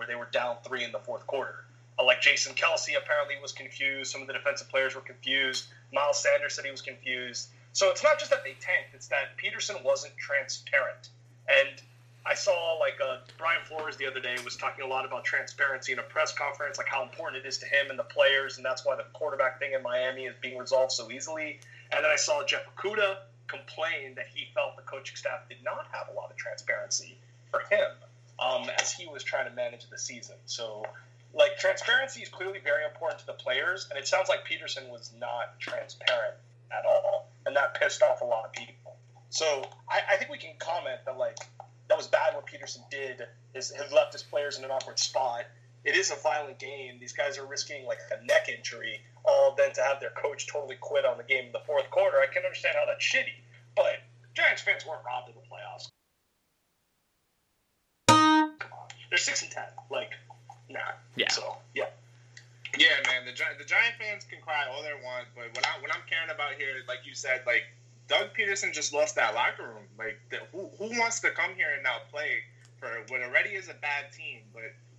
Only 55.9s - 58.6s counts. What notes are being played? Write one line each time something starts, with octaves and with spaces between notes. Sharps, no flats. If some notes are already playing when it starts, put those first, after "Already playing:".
D#4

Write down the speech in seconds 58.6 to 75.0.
Come on, they're six and ten. Like, nah. Yeah. So yeah. Yeah, man. The the Giant fans can cry all they want, but what I what I'm caring about here, like you said, like Doug Pederson just lost that locker room. Like, the, who who wants to come here and now play? For what already is a bad team, but